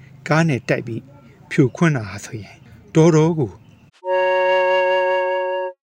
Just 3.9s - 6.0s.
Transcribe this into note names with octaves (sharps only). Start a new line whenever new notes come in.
F#4 C#5 A#5